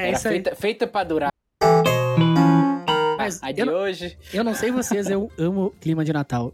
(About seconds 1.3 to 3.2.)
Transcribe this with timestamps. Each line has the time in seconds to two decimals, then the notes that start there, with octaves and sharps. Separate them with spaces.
1.61 D3 E3 G3
1.86 B2 C5 C#5 D#5 C6
2.17 E3 B4
2.36 F3 C#4
2.88 D#3 A#4 A#5 B5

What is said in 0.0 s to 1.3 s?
É, Era feita, feita pra durar.